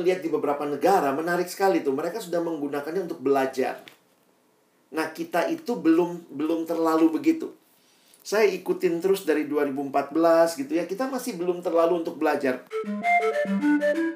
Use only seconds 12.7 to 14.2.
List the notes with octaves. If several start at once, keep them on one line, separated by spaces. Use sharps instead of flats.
A4
G#3
F5
A4
D5
G3
D4
D5
E4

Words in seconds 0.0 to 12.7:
lihat di beberapa negara menarik sekali tuh, mereka sudah menggunakannya untuk belajar. Nah, kita itu belum belum terlalu begitu. Saya ikutin terus dari 2014 gitu ya. Kita masih belum terlalu untuk belajar.